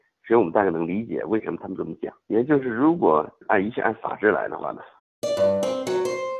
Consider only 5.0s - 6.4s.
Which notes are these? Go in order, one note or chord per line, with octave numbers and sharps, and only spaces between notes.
D5
G2
C4
F#3
C5